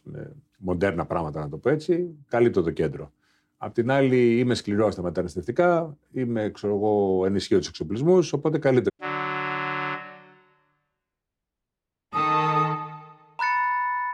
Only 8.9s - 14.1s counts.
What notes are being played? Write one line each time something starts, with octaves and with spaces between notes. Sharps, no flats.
D3 F#3
D#3 A4 D#6
A#5 B5 F#6 A6 C#7